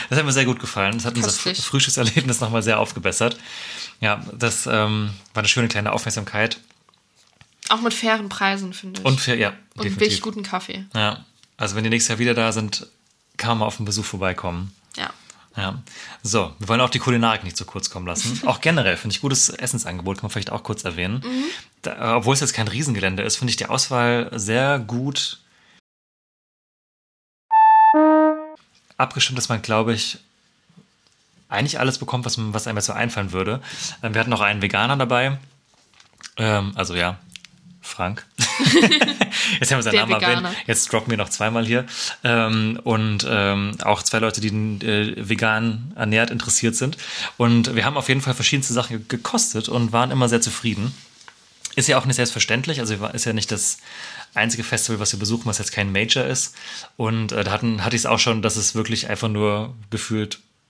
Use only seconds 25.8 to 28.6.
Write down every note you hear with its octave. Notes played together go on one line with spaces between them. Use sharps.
A5
D#4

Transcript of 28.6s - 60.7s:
abgestimmt, dass man, glaube ich, eigentlich alles bekommt, was, was einem jetzt so einfallen würde. Ähm, Wir hatten noch einen Veganer dabei. Ähm, also ja, Frank. Jetzt haben wir seinen Namen erwähnt. Jetzt droppen wir noch zweimal hier. Ähm, und ähm, auch zwei Leute, die äh, vegan ernährt interessiert sind. Und wir haben auf jeden Fall verschiedenste Sachen ge- gekostet und waren immer sehr zufrieden. Ist ja auch nicht selbstverständlich. Also ist ja nicht das einzige Festival, was wir besuchen, was jetzt kein Major ist. Und äh, da hatten, hatte ich es auch schon, dass es wirklich einfach nur gefühlt